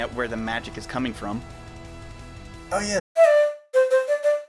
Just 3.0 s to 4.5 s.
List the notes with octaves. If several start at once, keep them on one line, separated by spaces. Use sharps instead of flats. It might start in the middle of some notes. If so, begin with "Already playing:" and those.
E5
D5
C5
C5
D5
D5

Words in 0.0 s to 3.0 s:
out where the magic is coming from. Oh yeah,